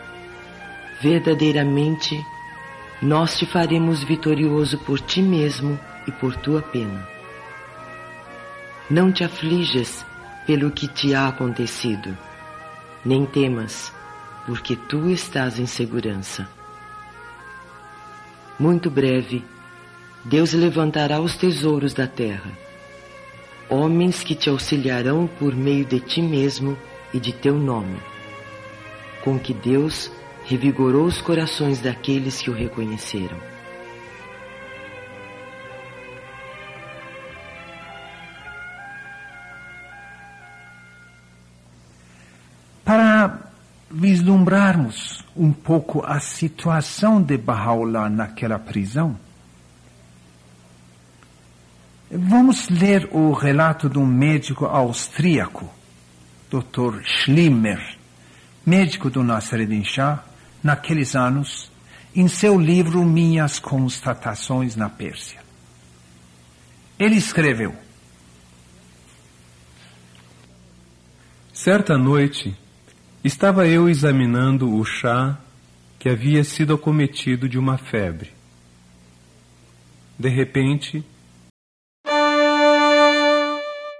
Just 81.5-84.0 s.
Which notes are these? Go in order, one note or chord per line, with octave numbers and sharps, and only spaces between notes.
D4 D5